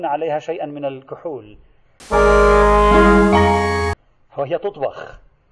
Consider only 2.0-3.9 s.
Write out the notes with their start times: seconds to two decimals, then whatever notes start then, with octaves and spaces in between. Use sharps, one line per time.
2.12 G#1 G#3 G#4 A#4 D5
2.91 G3 E4 G#4 F5
3.33 F2 G#4 F5 A#5 C#6 A#6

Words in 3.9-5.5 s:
وهي تطبخ.